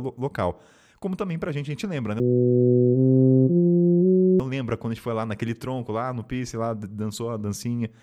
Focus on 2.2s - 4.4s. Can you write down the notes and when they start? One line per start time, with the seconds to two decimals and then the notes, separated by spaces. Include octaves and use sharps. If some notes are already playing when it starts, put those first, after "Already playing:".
Already playing: B2
2.95 C3
3.49 F3
4.02 F#3